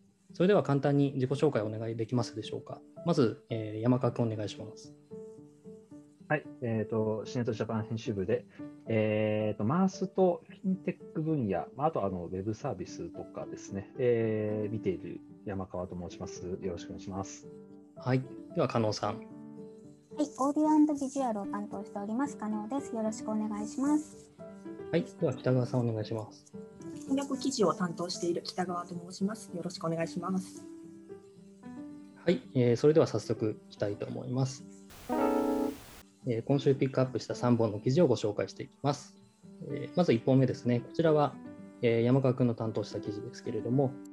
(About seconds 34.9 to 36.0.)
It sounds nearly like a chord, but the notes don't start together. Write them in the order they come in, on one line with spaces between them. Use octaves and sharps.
B3 D#4 G#4 C#4 A4